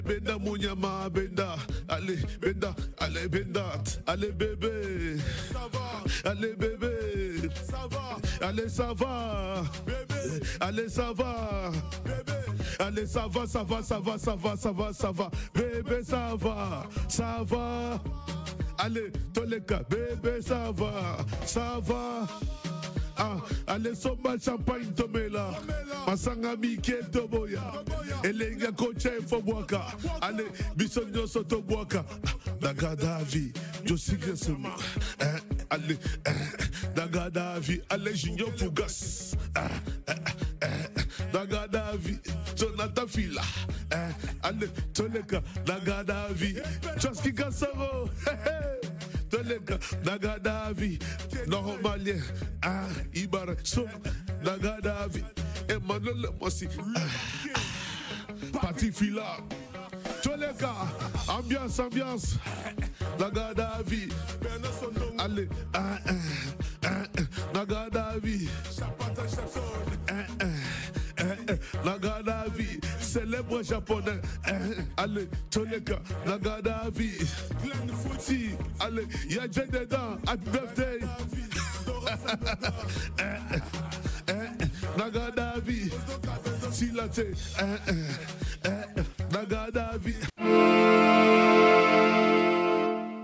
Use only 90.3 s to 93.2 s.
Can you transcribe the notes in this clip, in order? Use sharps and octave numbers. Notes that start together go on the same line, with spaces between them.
F3 A3 D#4 F4 A4 E5